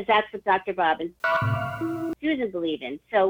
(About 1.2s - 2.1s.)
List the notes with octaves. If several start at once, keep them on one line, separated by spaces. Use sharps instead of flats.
E5 B5 C#6 D6 F6 F#6
A2 C3
F5
E4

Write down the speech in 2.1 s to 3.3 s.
Susan believe in. So